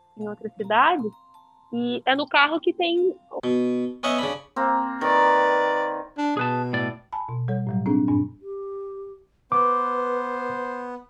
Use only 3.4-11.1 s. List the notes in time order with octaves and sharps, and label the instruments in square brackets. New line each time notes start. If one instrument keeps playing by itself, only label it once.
[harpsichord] B2
B3 C#4 D#5 E5 F#5
C#3 D4 B5
[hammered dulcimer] A#3 C4
[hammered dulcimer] D#3 [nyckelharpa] B4 D5
[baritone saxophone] D4
[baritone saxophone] B2 [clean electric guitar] G#4 B4 A5
[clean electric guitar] A2 D5
[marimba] G#5 A5 B5
B2
G3 A4 C#5
A2 F#3 G3
C4 D4 D#4 G#4 A4
G2 A#2 D4
[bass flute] G4
[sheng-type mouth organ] B3 [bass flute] B4 [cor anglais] C5 [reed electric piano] D6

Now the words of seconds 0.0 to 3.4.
em outras cidades, e é no carro que tem